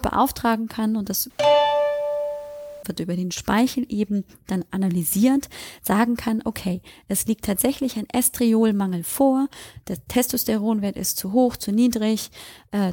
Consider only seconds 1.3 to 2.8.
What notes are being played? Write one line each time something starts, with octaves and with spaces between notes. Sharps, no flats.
D5 A5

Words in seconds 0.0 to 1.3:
beauftragen kann und das